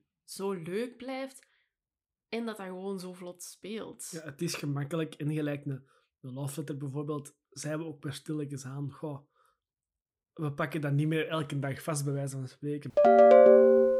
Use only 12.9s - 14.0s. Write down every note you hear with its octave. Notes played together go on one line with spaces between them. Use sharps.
D5
A#3 G4 F5
D5
C5
A#3 G4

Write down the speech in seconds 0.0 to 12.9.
zo leuk blijft en dat dat gewoon zo vlot speelt. Ja, het is gemakkelijk. En gelijk een, een love letter bijvoorbeeld, zijn we ook per stilletjes aan. Goh, we pakken dat niet meer elke dag vast, bij wijze van spreken.